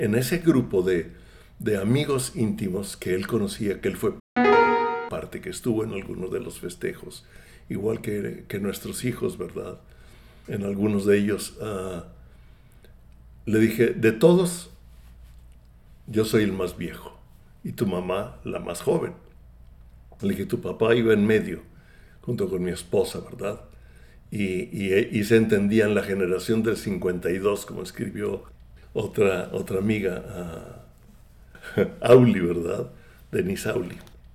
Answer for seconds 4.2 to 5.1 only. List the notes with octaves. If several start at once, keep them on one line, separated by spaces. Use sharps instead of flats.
B3
G#4
A#4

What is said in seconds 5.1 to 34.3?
parte, que estuvo en algunos de los festejos, igual que, nuestros hijos, ¿verdad? En algunos de ellos, uh, le dije, de todos yo soy el más viejo y tu mamá la más joven. Le dije, tu papá iba en medio, junto con mi esposa, ¿verdad? Y, se entendía en la generación del 52, como escribió otra, otra amiga, Auli, ¿verdad? Denise Auli.